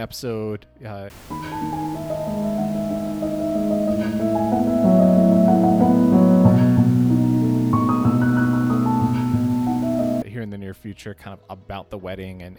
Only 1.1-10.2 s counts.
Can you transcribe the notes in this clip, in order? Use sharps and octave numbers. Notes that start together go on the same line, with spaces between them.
D#3 B5
A5
D#3
G#5
D#4 E5
D#5
G#3 D#5
E5
D#3 F#5
E5
D#3 E5
E5
D#4 D#5
E5
G#3 D#5
D#5
A2 D#5
D#5
A2 E5
G#5
B3 F#5
E5
F#3 E5
D#5
A2 E5
E5
A2 F#5
F#5
B3 F#5
F#3
B2
B2
D#4
A3
B2 C#6
D#6
B2 E6
F#6
D#4 F#6
E6
A3 D#6
A5
B2
B2
D#4 F#5
E5
A3 D#5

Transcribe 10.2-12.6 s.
here in the near future, kind of about the wedding and,